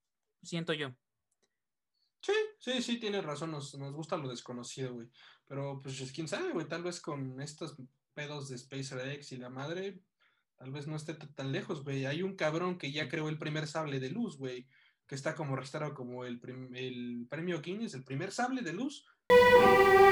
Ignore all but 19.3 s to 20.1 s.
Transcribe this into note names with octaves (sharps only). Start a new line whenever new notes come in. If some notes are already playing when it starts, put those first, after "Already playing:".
Already playing: B4
G4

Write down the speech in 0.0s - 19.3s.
Siento yo. Sí, sí, sí, tienes razón, nos, nos gusta lo desconocido, güey. Pero pues quién sabe, güey, tal vez con estos pedos de SpaceX y la madre, tal vez no esté tan lejos, güey. Hay un cabrón que ya creó el primer sable de luz, güey, que está como registrado como el, el premio Guinness, el primer sable de luz